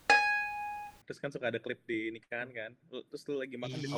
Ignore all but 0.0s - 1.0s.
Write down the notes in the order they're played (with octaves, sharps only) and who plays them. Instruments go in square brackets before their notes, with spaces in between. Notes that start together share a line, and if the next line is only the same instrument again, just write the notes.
[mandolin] G#5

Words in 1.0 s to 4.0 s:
Terus kan suka ada klip di nikahan kan. Lu- Terus lu lagi makan di Iya.